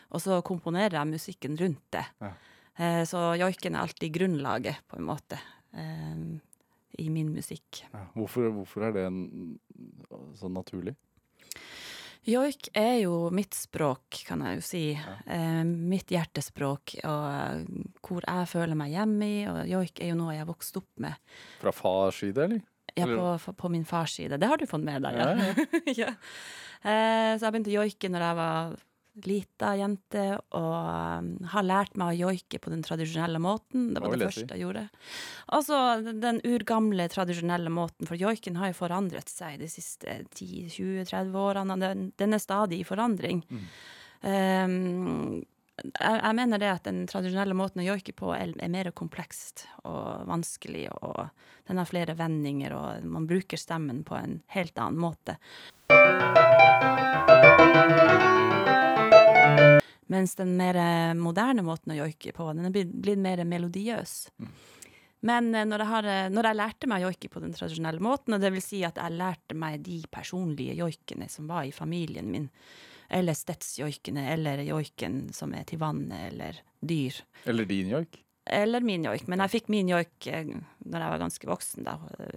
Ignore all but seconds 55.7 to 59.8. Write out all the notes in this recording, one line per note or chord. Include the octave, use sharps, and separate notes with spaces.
C4 D5
F#3
B2
B2 E5
B2
G5
B2
C4
C4
E2
C3 E5
E2 D5
C4 E4
E3 E4
E3
E4
A2 F#4
A2 F#4
A2
G3
C4
E4
A3
A3 E5
A3
F#5
D3
D3 D5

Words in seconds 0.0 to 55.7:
Og så komponerer jeg musikken rundt det. Ja. Eh, så joiken er alltid grunnlaget, på en måte, eh, i min musikk. Ja. Hvorfor, hvorfor er det en, sånn naturlig? Joik er jo mitt språk, kan jeg jo si. Eh, mitt hjertespråk, og eh, hvor jeg føler meg hjemme i. Og joik er jo noe jeg har vokst opp med. Fra fars side, eller? Ja, på, på min fars side. Det har du fått med deg, ja. Ja. Eh, så jeg begynte å joike når jeg var lita jente, og um, har lært meg å joike på den tradisjonelle måten. Det var det det første jeg gjorde. Altså den urgamle, tradisjonelle måten, for joiken har jo forandret seg de siste 10-20-30 årene, den, den er stadig i forandring. Mm. Um, jeg, mener det at den tradisjonelle måten å joike på er, er mer komplekst og vanskelig, og den har flere vendinger, og man bruker stemmen på en helt annen måte.